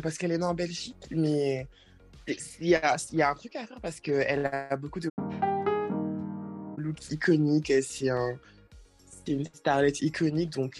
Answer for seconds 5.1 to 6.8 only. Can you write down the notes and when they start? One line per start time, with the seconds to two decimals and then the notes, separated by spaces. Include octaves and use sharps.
5.18 G2 D#3 A#3 D#4
5.42 G4
5.66 G#4
5.90 G2 D#3 A#3 D#4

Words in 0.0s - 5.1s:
Parce qu'elle est née en Belgique, mais il y a, il y a un truc à faire parce qu'elle a beaucoup de